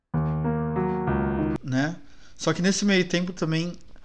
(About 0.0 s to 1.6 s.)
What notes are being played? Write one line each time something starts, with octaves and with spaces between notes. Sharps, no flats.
D#2
A#3
F#3
C#2
D#3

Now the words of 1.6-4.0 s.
né só que nesse meio tempo também